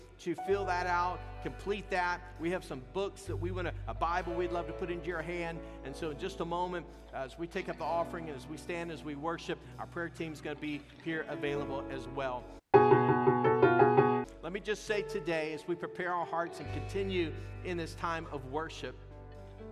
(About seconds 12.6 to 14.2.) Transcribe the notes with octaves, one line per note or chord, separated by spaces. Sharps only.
B2 G#4
B2
B2
B2
B2 A4
B2 F4
B2 G#4
B2 G#4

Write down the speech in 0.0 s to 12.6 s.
to fill that out, complete that. We have some books that we want to, a Bible we'd love to put into your hand. And so, in just a moment, as we take up the offering and as we stand, as we worship, our prayer team is going to be here available as well.